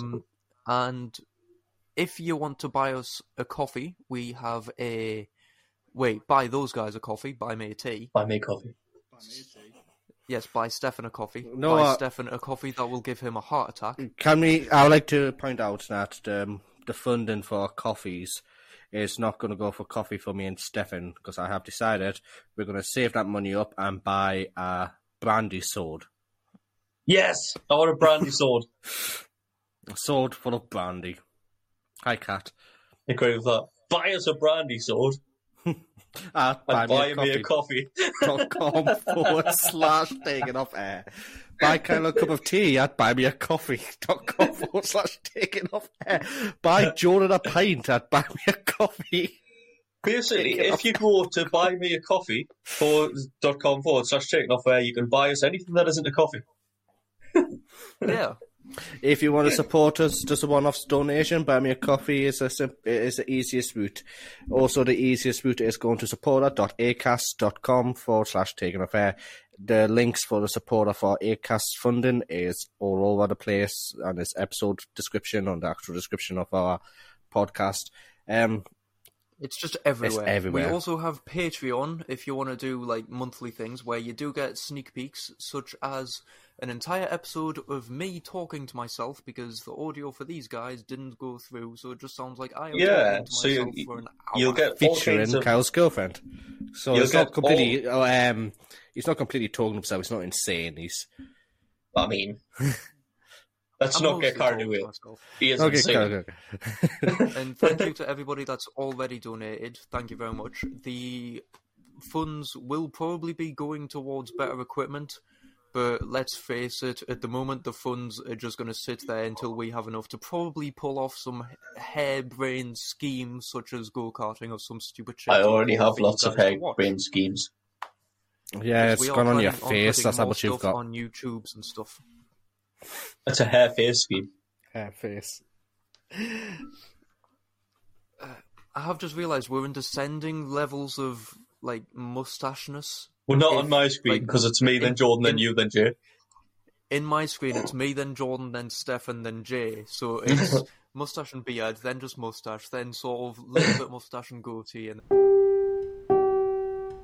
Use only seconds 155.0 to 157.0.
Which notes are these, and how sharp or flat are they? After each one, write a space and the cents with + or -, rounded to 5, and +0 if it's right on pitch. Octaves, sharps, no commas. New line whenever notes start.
G4 +5
G4 -35